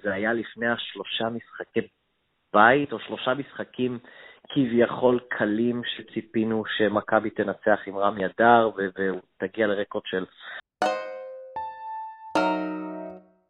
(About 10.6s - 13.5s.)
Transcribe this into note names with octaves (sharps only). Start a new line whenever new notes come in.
C5 D#5 F#5
A5
F#3 D#4 A#4 E5